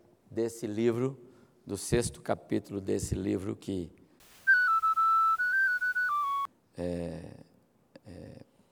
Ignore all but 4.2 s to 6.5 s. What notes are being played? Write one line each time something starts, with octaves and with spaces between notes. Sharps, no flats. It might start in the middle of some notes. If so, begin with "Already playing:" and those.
G6
F#6
E6
E6
E6
F#6
G6
F#6
F#6
F#6
D6
C#6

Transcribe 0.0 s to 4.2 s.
desse livro do sexto capítulo desse livro que